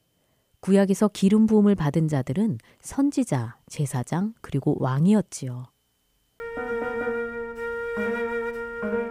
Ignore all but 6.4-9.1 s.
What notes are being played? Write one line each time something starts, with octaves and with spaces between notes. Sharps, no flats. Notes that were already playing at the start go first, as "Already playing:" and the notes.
Already playing: A#4
B3
A#3
B3
A#3
B3
A#3
A#4
G#3
A#3
A#4
G#3
A#3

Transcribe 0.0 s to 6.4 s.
구약에서 기름 부음을 받은 자들은 선지자, 제사장, 그리고 왕이었지요.